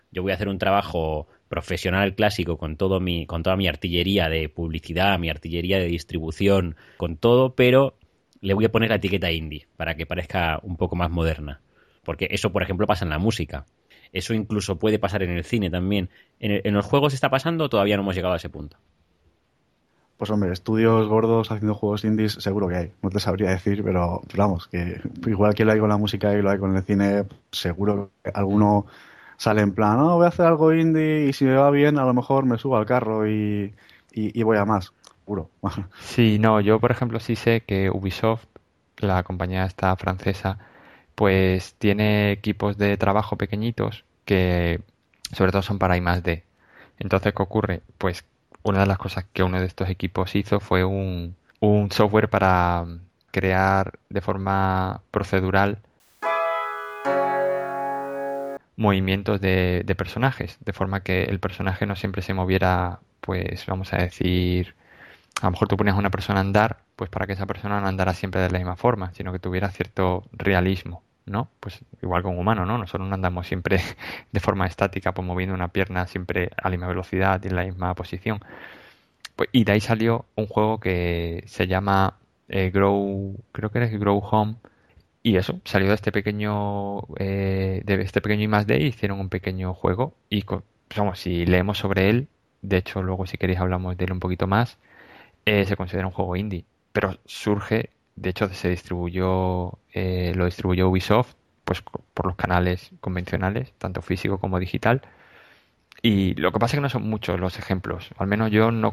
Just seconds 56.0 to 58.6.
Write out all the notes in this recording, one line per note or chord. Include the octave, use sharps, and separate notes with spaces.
G#4 B4 E5 D6
C#3 F#3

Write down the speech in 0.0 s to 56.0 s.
yo voy a hacer un trabajo profesional clásico con todo mi con toda mi artillería de publicidad, mi artillería de distribución, con todo, pero le voy a poner la etiqueta indie para que parezca un poco más moderna. Porque eso, por ejemplo, pasa en la música. Eso incluso puede pasar en el cine también. ¿En, en los juegos está pasando todavía no hemos llegado a ese punto? Pues hombre, estudios gordos haciendo juegos indies seguro que hay. No te sabría decir, pero, vamos, que igual que lo hay con la música y lo hay con el cine, seguro que alguno sale en plan, no, voy a hacer algo indie y si me va bien a lo mejor me subo al carro y, y, voy a más, seguro. Sí, no, yo por ejemplo sí sé que Ubisoft, la compañía esta francesa, pues tiene equipos de trabajo pequeñitos que sobre todo son para I. Entonces, ¿qué ocurre? Pues una de las cosas que uno de estos equipos hizo fue un, un software para crear de forma procedural